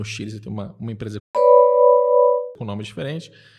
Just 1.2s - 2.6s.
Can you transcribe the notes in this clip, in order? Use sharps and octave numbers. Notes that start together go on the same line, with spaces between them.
B4 C#5 D5 B5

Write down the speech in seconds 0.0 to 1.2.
Chile você tem uma, uma empresa